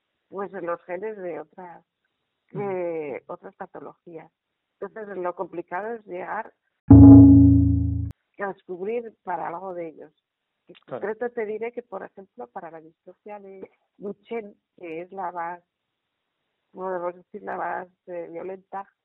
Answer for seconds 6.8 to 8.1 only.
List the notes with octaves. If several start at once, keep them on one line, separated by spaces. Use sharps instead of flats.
E2 A2 C#4